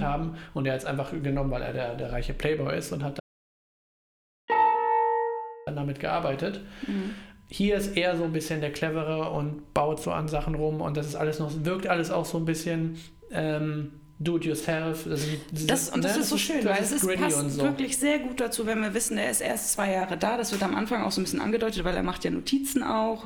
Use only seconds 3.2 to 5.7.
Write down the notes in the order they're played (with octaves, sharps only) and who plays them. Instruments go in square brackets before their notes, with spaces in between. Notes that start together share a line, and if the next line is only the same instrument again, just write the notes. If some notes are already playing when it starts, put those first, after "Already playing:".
[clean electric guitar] A#4 A5